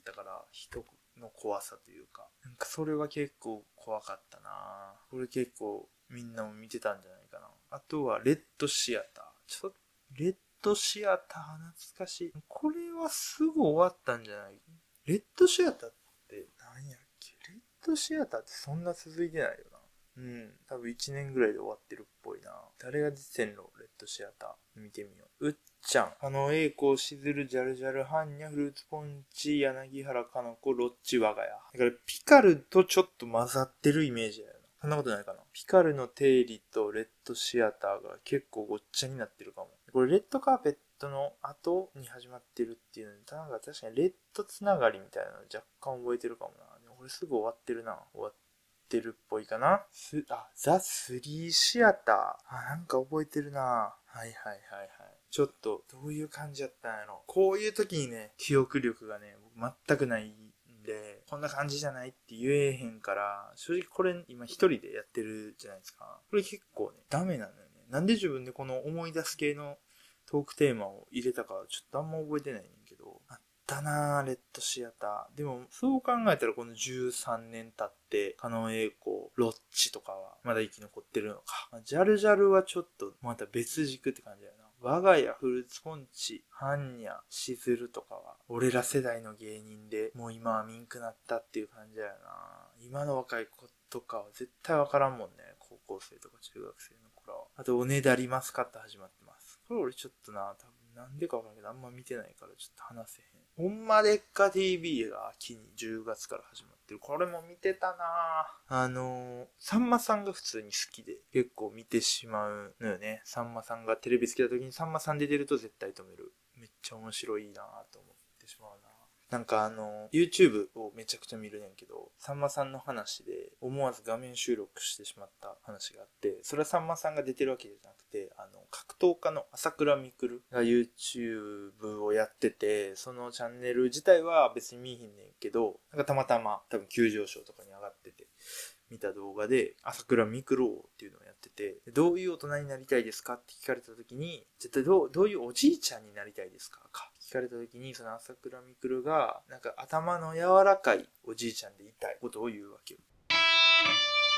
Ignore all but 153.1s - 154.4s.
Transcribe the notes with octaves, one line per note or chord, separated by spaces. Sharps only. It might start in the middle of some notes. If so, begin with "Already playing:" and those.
E4
D5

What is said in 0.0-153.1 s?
だから人の怖さというか、なんかそれは結構怖かったなこれ結構みんなも見てたんじゃない？あとはレッドシアター。ちょっと、レッドシアター懐かしい。これはすぐ終わったんじゃない？レッドシアターって何やっけ？レッドシアターってそんな続いてないよな。うん。多分1年ぐらいで終わってるっぽいな。誰が出てんの？レッドシアター。見てみよう。うっちゃん。あの、栄光、しずる、ジャルジャル、ハンニャ、フルーツポンチ、柳原かの子、ロッチ、我が家。だから、ピカルとちょっと混ざってるイメージだよ。そんなことないかな。ピカルの定理とレッドシアターが結構ごっちゃになってるかも。これ、レッドカーペットの後に始まってるっていうのに、なんか確かにレッドつながりみたいなの若干覚えてるかもな。でもこれすぐ終わってるな。終わってるっぽいかな。す、あ、ザ・スリーシアター。あ、なんか覚えてるな。はいはいはいはい。ちょっと、どういう感じやったんやろ。こういう時にね、記憶力がね、僕全くないんで、こんな感じじゃないって言えへんから、正直これ今一人でやってるじゃないですか。これ結構ね、ダメなのよね。なんで自分でこの思い出す系のトークテーマを入れたかちょっとあんま覚えてないねんけど、あったなぁ、レッドシアター。でも、そう考えたらこの13年経って、カノエイコ、ロッチとかはまだ生き残ってるのか。まあジャルジャルはちょっとまた別軸って感じだよな。我が家、フルーツポンチ、ハンニャ、シズルとかは、俺ら世代の芸人で、もう今はミンクなったっていう感じだよな。今の若い子とかは絶対わからんもんね。高校生とか中学生の頃は。あと、おねだりますかって始まってます。これ俺ちょっとな、多分なんでかわからんけど、あんま見てないからちょっと話せへん。ほんまでっか TV が秋に10月から始まるってる。これも見てたなあの、さんまさんが普通に好きで結構見てしまうのよね。さんまさんがテレビ好きな時にさんまさん出てると絶対止める。めっちゃ面白いなと思ってしまうな なんかあの、YouTube をめちゃくちゃ見るねんけど、さんまさんの話で思わず画面収録してしまった話があって、それはさんまさんが出てるわけじゃなくて、あの、格闘家の朝倉未来が YouTube をやってて、そのチャンネル自体は別に見えへんねんけど、なんかたまたま多分急上昇とかに上がってて、見た動画で、朝倉未来っていうのをやってて、どういう大人になりたいですかって聞かれた時に、絶対どう、どういうおじいちゃんになりたいですかか。かれた時に、その朝倉未来が、なんか頭の柔らかいおじいちゃんでいたいことを言うわけよ。